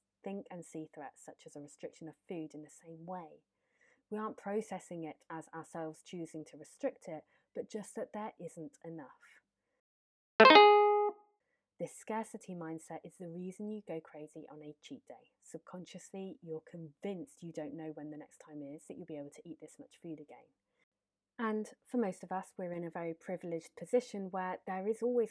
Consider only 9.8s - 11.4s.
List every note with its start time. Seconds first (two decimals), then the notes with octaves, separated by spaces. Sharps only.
10.40 A3
10.45 C5
10.50 D#4
10.55 G#4